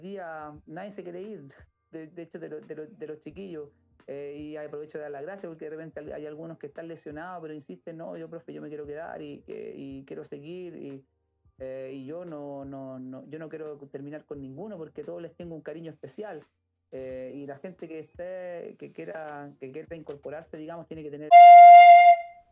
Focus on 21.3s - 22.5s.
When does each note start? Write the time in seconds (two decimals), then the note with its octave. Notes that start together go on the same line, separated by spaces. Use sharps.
21.31 F5